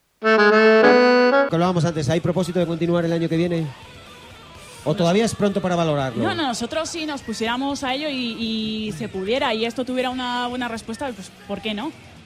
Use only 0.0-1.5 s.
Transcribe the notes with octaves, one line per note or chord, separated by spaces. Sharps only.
A3
G#3
A3
D3 G#3 B3
C#4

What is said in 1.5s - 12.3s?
que hablábamos antes. ¿Hay propósito de continuar el año que viene? ¿O todavía es pronto para valorarlo? No, no, nosotros si nos pusiéramos a ello y, y se pudiera y esto tuviera una buena respuesta, pues ¿por qué no?